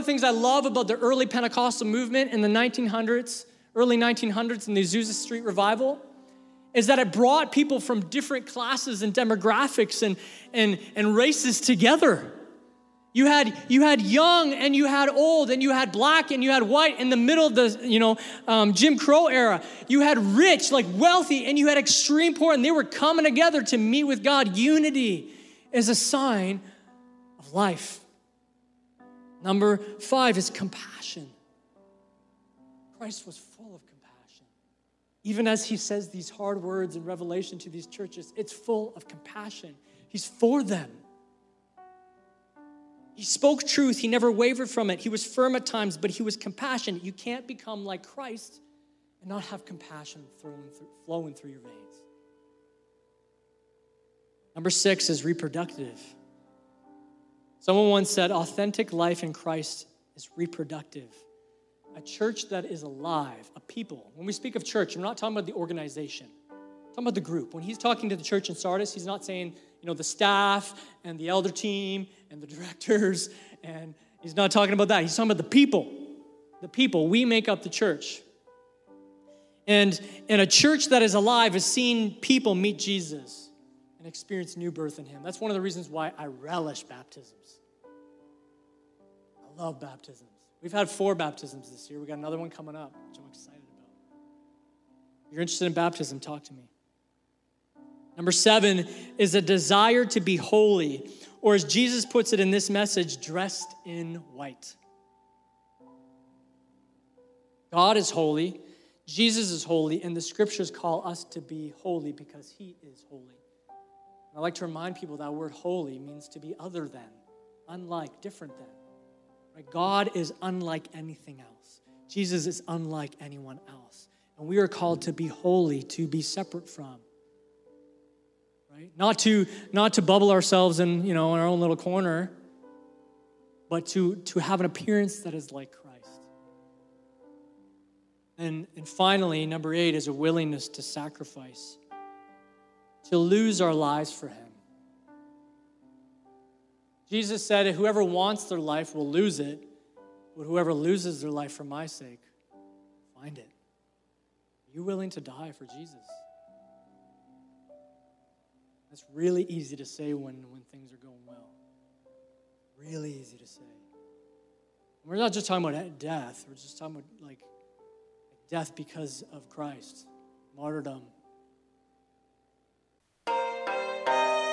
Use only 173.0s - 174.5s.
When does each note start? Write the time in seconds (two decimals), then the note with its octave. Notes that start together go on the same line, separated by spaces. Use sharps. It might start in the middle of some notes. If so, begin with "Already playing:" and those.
173.27 A#3 C5
173.67 G3 C5
174.06 C3 D#5